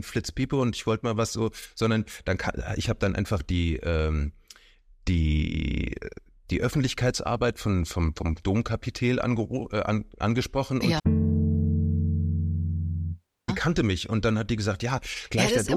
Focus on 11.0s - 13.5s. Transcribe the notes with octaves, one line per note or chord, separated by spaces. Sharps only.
F2 D#3 A3